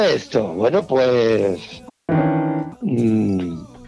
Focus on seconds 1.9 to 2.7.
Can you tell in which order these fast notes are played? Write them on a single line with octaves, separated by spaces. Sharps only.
E3 D#3 D4 C#4